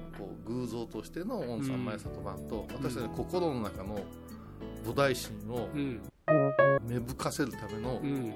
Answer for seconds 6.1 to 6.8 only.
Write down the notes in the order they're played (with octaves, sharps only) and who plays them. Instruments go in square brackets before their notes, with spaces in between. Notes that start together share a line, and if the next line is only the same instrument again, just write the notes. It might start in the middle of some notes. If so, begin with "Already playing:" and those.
[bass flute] D#3 [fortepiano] D#5
[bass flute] C#3
[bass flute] C#3 [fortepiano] C#5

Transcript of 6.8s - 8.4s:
芽吹かせるためのうん。